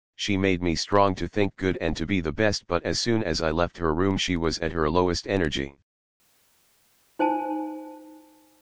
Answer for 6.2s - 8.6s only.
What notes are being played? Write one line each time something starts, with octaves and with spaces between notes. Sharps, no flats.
D#4 C5 G#5 A5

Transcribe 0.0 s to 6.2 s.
she made me strong to think good and to be the best but as soon as I left her room she was at her lowest energy.